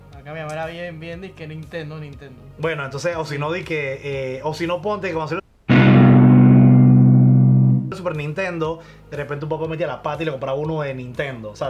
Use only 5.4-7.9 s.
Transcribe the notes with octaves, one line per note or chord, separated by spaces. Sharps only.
C3 G3 B3 D#4 F4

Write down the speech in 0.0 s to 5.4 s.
Acá mi mamá era bien, bien de que Nintendo, Nintendo. Bueno, entonces, o si no, di que, eh, o si no, ponte que cuando salió